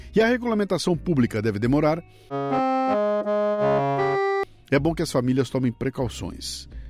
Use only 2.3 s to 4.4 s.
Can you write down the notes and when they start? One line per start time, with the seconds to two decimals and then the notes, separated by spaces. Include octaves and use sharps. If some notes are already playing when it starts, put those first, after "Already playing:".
Already playing: C#3
2.51 C4
2.88 G#3
3.25 G#3
3.61 C#3
3.98 G4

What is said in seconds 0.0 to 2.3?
e a regulamentação pública deve demorar,